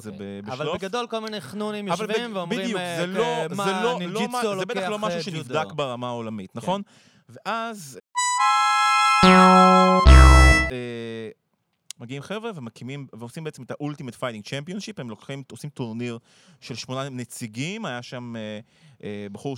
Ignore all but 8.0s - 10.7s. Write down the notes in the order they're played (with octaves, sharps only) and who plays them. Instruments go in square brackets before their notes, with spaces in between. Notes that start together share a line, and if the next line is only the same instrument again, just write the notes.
[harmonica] B5
G#5 C6 E6
[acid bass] F#3
[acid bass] C2 [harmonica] D#3 E5